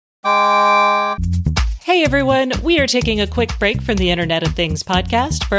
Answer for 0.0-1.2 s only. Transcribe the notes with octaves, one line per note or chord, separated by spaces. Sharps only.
G#3 G5 D6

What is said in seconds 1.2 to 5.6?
Hey everyone, we are taking a quick break from the Internet of Things podcast for